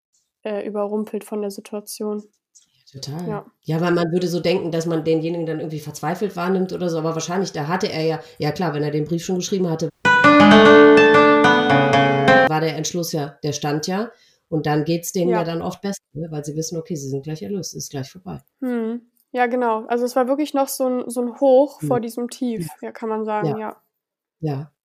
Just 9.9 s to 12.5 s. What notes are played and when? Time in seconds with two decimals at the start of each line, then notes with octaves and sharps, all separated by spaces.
10.05 B4
10.24 D4
10.40 G#3
10.51 A3
10.65 D4
10.97 A5
11.14 D4
11.44 B3
11.70 C#3
11.93 C#3
12.28 C4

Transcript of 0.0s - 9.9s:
äh, überrumpelt von der Situation. Total. Ja. ja, weil man würde so denken, dass man denjenigen dann irgendwie verzweifelt wahrnimmt oder so, aber wahrscheinlich, da hatte er ja, ja klar, wenn er den Brief schon geschrieben hatte,